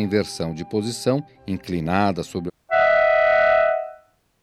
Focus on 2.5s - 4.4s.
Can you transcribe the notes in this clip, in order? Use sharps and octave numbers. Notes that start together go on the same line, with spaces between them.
D#5 E5 F#5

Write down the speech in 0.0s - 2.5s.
inversão de posição, inclinada sobre